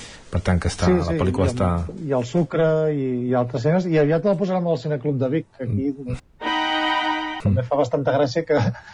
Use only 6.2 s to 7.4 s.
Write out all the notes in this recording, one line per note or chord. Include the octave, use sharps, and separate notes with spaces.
D#4 F#5 G5 A#5 B5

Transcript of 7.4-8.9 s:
també fa bastanta gràcia que